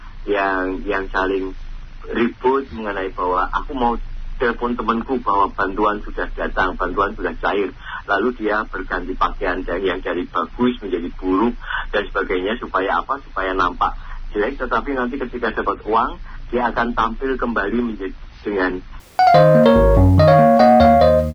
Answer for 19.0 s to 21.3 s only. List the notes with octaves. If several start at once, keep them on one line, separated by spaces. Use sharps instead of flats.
F#5
F5
D#3 C5 D#5
A#3
A#4 C#5
G#1
F#2
D#3 D#5
C#5 F5
A#3
A#3 D#5 F#5
D#2 C#5 F5
D#2 C5 D#5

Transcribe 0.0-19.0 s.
yang yang saling ribut mengenai bahwa aku mau telepon temanku bahwa bantuan sudah datang, bantuan sudah cair. Lalu dia berganti pakaian dari yang dari bagus menjadi buruk dan sebagainya supaya apa? Supaya nampak jelek. Tetapi nanti ketika dapat uang, dia akan tampil kembali menjadi dengan